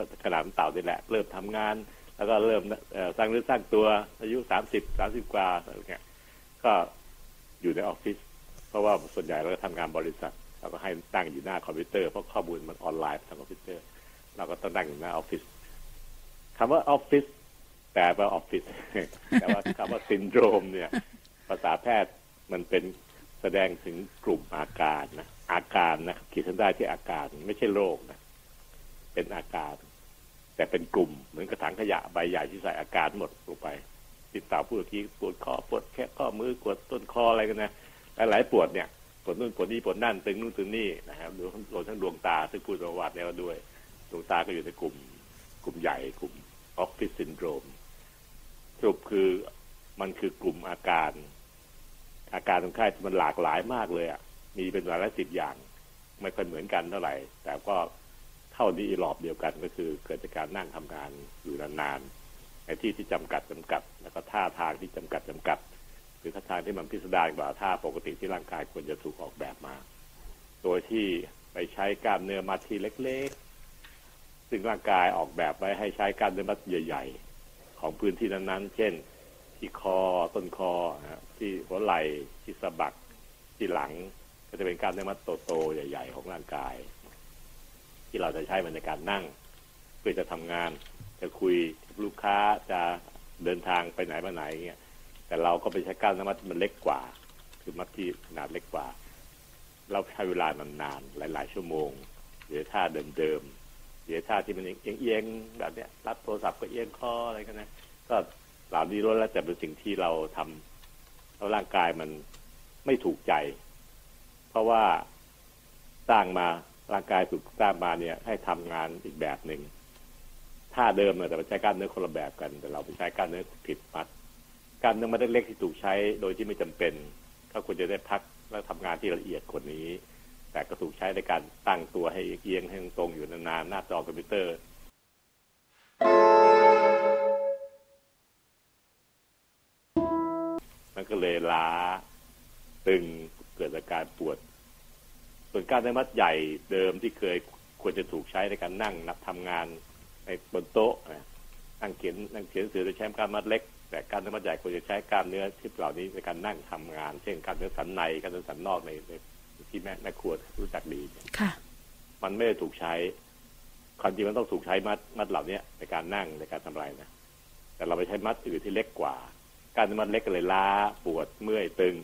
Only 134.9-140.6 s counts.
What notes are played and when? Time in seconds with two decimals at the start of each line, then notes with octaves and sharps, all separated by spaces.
136.01 G#3 F4 A4 C#5 E5
139.97 E4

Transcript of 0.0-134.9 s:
ขนาดเต่านี่แหละ เริ่มทำงานแล้วก็เริ่มเอ่อสร้างเรื่องสร้างตัวอายุสามสิบสามสิบกว่าอะไรเงี้ยก็อยู่ในออฟฟิศเพราะว่าส่วนใหญ่เราก็ทำงานบริษัทเราก็ให้ตั้งอยู่หน้าคอมพิวเตอร์เพราะข้อมูลมันออนไลน์ทางคอมพิวเตอร์เราก็ต้องนั่งอยู่หน้าออฟฟิศคำว่าออฟฟิศแปลว่าออฟฟิศแต่ว่าคำว่าซินโดรมเนี่ยภาษาแพทย์มันเป็นแสดงถึงกลุ่มอาการนะอาการนะขีดเส้นใต้ที่อาการไม่ใช่โรคนะเป็นอาการแต่เป็นกลุ่มเหมือนกระถางขยะใบใหญ่ที่ใส่อาการหมดลงไปที่เต่าพูดเมื่อกี้ปวดคอปวดแค่ข้อมือปวดต้นคออะไรกันนะหลายๆปวดเนี่ยปวดนู่นปวดนี่ปวดนั่นตึงนู่นตึงนี่นะครับรวมทั้งรวมทั้งดวงตาซึ่งพูดประวัติแล้วด้วยดวงตาก็อยู่ในกลุ่มกลุ่มใหญ่กลุ่มออฟฟิศซินโดรมสรุปคือมันคือกลุ่มอาการอาการของไข้มันหลากหลายมากเลยอะมีเป็นหลายละสิบอย่างไม่ค่อยเหมือนกันเท่าไหร่ แต่ก็เท่านี้รอบเดียวกันก็คือ เกิดจากการนั่งทำงานอยู่นานๆในที่ที่จำกัดจำกัด แล้วก็ท่าทางที่จำกัดจำกัดหรือท่าทางที่มันพิสดารกว่าท่าปกติที่ร่างกายควรจะถูกออกแบบมาโดยที่ไปใช้กล้ามเนื้อมัดที่เล็กๆ ซึ่งร่างกายออกแบบไว้ให้ใช้กล้ามเนื้อมัดใหญ่ ๆของพื้นที่นั้นๆ เช่นที่คอต้นคอที่หัวไหล่ที่สะบักที่หลังก็จะเป็นกล้ามเนื้อมัดโตๆใหญ่ ๆ ของร่างกายที่เราจะใช้มันในการนั่งเพื่อจะทำงานจะคุยกับลูกค้าจะเดินทางไปไหนมาไหนเงี้ยแต่เราก็ไปใช้กล้ามเนื้อมัดมันเล็กกว่าคือมัดที่ขนาดเล็กกว่าเราใช้เวลานานๆหลาย ๆ ชั่วโมงเดี๋ยวท่าเดิมๆเดี๋ยท่าที่มันเอียงๆแบบเนี้ยรับโทรศัพท์ก็เอียงคออะไรกันนะก็เหล่านี้ล้วนแล้วจะเป็นสิ่งที่เราทำแล้วร่างกายมันไม่ถูกใจเพราะว่าสร้างมาร่างกายถูกสร้างมาเนี่ย ให้ทำงานอีกแบบหนึ่งท่าเดิมเนี่ยแต่ใช้กล้ามเนื้อคนละแบบกัน แต่เราไปใช้กล้ามเนื้อผิดมัดกล้ามเนื้อมัดเล็กๆที่ถูกใช้โดยที่ไม่จำเป็นก็ควรจะได้พักและทำงานที่ละเอียดกว่านี้แต่ก็ถูกใช้ในการตั้งตัวให้เอียงให้ตรงอยู่นานๆหน้าจอคอมพิวเตอร์